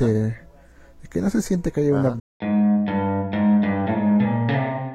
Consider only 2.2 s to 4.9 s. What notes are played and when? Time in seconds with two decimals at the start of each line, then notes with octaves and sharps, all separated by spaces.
2.42 G#2
2.88 G2
3.33 G#2
3.63 G2
3.87 A2
3.94 G#2
4.20 B2
4.25 A#2
4.48 C#3
4.54 C3